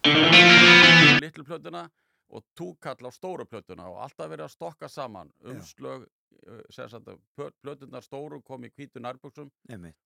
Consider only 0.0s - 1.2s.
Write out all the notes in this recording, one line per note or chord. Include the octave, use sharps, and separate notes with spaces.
D3
D#3
E3
F3 A3
A#3
F3
B3
E3 B3
D3